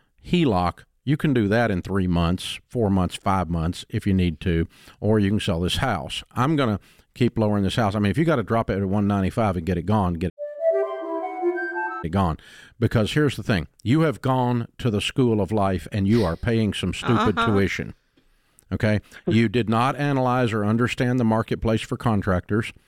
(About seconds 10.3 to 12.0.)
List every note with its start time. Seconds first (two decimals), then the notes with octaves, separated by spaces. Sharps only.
10.38 D5
10.59 E5
10.72 G4
10.84 C6
11.02 E4
11.21 F#5
11.40 F4
11.55 G6
11.75 A5
11.88 E6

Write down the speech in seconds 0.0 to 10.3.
HELOC, you can do that in three months, four months, five months if you need to, or you can sell this house. I'm going to keep lowering this house. I mean, if you got to drop it at 195 and get it gone, get